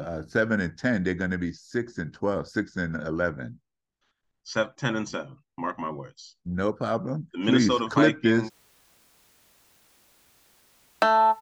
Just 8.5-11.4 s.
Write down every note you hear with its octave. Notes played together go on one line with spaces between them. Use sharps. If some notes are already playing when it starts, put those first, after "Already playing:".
A3